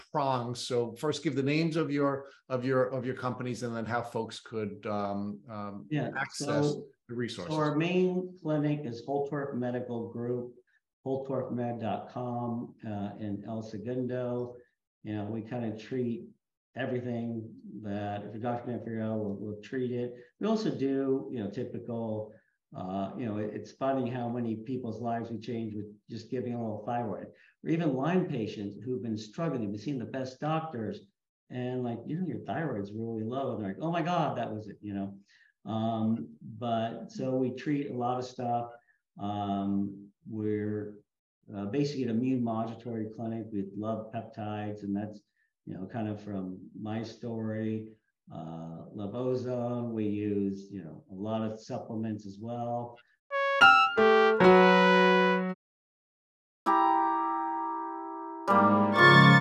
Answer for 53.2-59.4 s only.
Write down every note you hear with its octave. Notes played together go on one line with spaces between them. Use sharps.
C#5
G5 E6 F6 F7
A3 G4
F#3 F#4 B4
E4 G4 A#5
G#2 G3 A#3
C#3 F3 G#3 A#3 F4 C#6 A6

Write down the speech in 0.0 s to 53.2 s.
prongs. So, first, give the names of your of your of your companies, and then how folks could um, um, yeah, access. So- resources. So our main clinic is Holtorf Medical Group, holtorfmed.com uh, in El Segundo. You know, we kind of treat everything that if a doctor can't figure out, we'll, we'll, treat it. We also do, you know, typical, uh, you know, it, it's funny how many people's lives we change with just giving a little thyroid, or even Lyme patients who've been struggling, we've seen the best doctors, and like, you know, your thyroid's really low. And they're like, oh my God, that was it, you know. Um, but so we treat a lot of stuff. Um, we're uh, basically an immune modulatory clinic. We love peptides, and that's you know kind of from my story. Uh, love ozone. We use you know a lot of supplements as well.